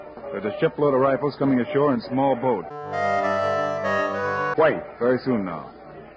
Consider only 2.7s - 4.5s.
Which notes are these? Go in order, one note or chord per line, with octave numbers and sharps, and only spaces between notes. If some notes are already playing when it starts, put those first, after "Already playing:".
Already playing: D3
G2
D#5 F5
G3
G2 D5 E5
D3
G2
G3 C#5 D#5
G2
B4 C#5
D3